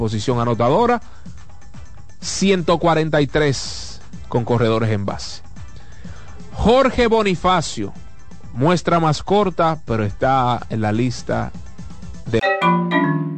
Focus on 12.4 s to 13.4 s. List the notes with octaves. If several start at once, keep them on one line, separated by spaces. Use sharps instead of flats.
G4 C#5 D5 G5
F3 A#3 F4 B5 C#6
G3 C#4 D4 F4 D#5
D#3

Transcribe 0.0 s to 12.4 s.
posición anotadora, 143 con corredores en base. Jorge Bonifacio, Muestra más corta, pero está en la lista de